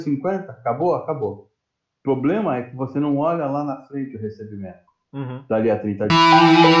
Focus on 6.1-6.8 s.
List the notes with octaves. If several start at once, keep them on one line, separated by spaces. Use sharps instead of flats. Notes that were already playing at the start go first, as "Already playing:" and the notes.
Already playing: E3
G5
B4